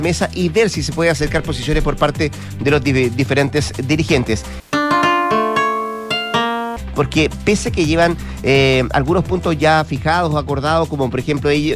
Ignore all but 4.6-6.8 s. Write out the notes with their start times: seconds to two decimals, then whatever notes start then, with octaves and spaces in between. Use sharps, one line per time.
4.73 D4
4.91 F4
5.03 F4
5.31 A3
5.56 C#5
6.10 F5
6.34 A#3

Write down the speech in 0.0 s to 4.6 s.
mesa y ver si se puede acercar posiciones por parte de los diferentes dirigentes.